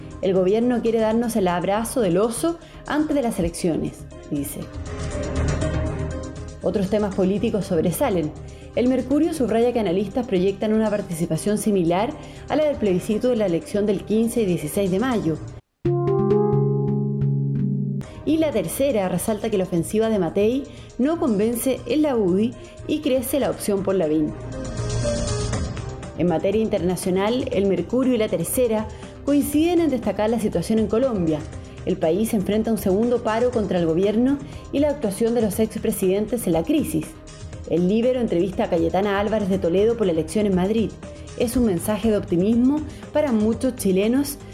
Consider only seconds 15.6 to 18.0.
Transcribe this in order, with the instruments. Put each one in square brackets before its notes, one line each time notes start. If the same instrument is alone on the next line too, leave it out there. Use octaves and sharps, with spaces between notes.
[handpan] C#3 F4
G4
G#3
G#4
C#3
G#3
C#3
G3 A#3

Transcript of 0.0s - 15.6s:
El gobierno quiere darnos el abrazo del oso antes de las elecciones, dice. Otros temas políticos sobresalen. El Mercurio subraya que analistas proyectan una participación similar a la del plebiscito de la elección del 15 y 16 de mayo.